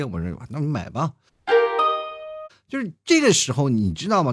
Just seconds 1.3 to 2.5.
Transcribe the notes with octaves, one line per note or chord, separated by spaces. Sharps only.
F4 G4 G#4 A#4
D#5 D#6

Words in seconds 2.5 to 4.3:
就是这个时候，你知道吗？